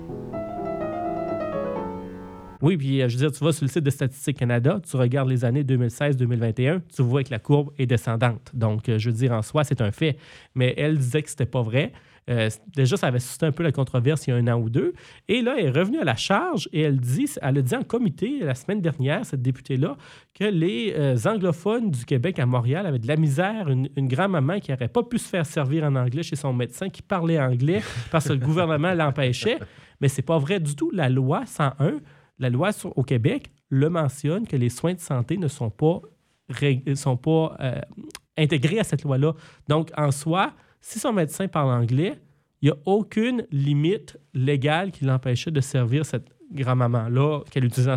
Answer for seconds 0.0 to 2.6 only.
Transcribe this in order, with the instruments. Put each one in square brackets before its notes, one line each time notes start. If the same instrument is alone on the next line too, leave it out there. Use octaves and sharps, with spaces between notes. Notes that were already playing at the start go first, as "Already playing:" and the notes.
Already playing: [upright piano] E2
B2 G#3
G#2 E5
F5
E3 G3
E5
A2 D#5
F5
E3 G3 E5
E5
G#2 E5
D#5
F3 G#3 C#5
B4
F#2 A4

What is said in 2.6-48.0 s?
Oui, puis euh, je veux dire, tu vas sur le site de Statistique Canada, tu regardes les années 2016-2021, tu vois que la courbe est descendante. Donc, euh, je veux dire, en soi, c'est un fait. Mais elle disait que c'était pas vrai. Euh, déjà, ça avait suscité un peu la controverse il y a un an ou deux. Et là, elle est revenue à la charge et elle dit, elle a dit en comité la semaine dernière, cette députée-là, que les euh, anglophones du Québec à Montréal avaient de la misère, une, grand-maman qui n'aurait pas pu se faire servir en anglais chez son médecin, qui parlait anglais parce que le gouvernement l'empêchait. Mais c'est pas vrai du tout. La loi 101, la loi au Québec, le mentionne que les soins de santé ne sont pas, sont pas euh, intégrés à cette loi-là. Donc, en soi, si son médecin parle anglais, il n'y a aucune limite légale qui l'empêchait de servir cette grand-maman-là, qu'elle utilisait dans